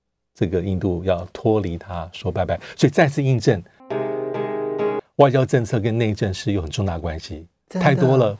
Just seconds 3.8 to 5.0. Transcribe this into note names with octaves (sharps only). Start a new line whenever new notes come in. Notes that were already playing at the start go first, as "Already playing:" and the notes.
Already playing: C4
C3 D#3 G#3
C3 D#3 G#3
D#3 G#3 C#4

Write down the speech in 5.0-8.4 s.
外交政策跟内政是有很重大关系，太多了。